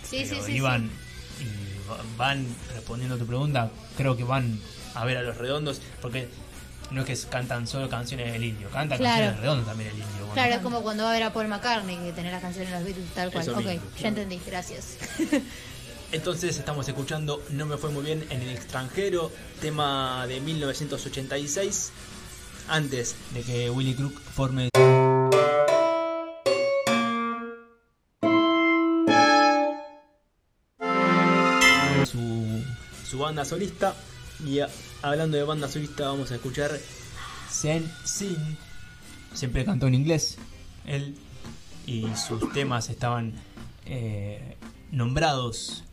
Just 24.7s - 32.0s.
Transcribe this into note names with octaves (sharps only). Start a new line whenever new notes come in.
C3
D3
E4
C#5
A#3
E4 C6
D4 A4 G#5
F3 G3 C4 A4 F5
D#6 F6
F2 C#3 A5 B5 C6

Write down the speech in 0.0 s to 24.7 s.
Sí, pero sí, sí, iban y va- van respondiendo a tu pregunta, creo que van a ver a los redondos, porque no es que cantan solo canciones del indio, cantan Claro. canciones redondos también el indio. bueno. Claro, es como cuando va a ver a Paul McCartney, que tener las canciones de los Beatles tal cual. Eso ok, mismo. ya entendí, gracias. Entonces estamos escuchando No me fue muy bien en el extranjero, tema de 1986, antes de que Willy Crook forme